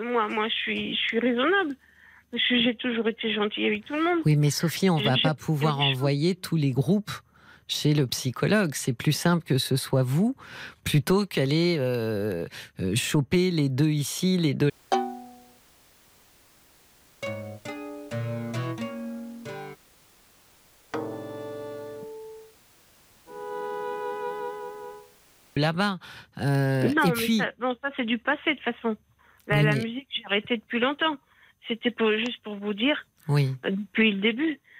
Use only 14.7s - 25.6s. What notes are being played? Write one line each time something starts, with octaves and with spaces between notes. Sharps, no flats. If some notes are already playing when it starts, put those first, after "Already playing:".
B3 F#4 G5
G#2 C#5
D4 G#4
A#2 D3
B2 E3 E4
A#3 C#4
D3 G3
A2 C3 D#3 D4 A4 F#5
G#4 B4